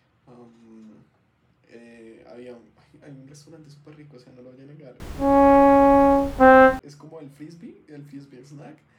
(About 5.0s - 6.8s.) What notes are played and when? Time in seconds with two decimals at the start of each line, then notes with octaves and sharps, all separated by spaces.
5.20 C#4
6.40 C4